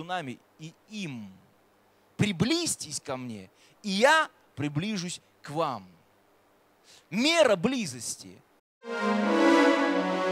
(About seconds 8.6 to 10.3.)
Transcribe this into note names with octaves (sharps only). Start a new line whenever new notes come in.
G#3 A#3 A#4 C5
C#4 D4 E4 B4 C#5 B5
F#3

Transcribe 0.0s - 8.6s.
нами и им. Приблизьтесь ко мне, и я приближусь к вам. Мера близости